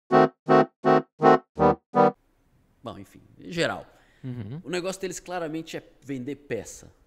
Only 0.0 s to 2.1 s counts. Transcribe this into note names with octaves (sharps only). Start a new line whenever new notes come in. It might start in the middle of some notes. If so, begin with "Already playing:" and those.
D#3 A3 C4 F#4
D#3 A3 C4 F#4
D#3 A3 C4 F#4
D#3 A3 C4 F#4
D#2 D#3 G3 B3
D#3 G3 B3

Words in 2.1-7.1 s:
Bom, enfim, em geral. Uhum. O negócio deles claramente é vender peça.